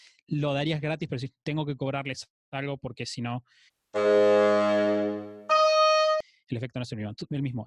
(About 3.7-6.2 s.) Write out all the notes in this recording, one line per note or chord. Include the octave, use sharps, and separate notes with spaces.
G#2
D#5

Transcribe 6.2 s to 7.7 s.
el efecto no es el mismo.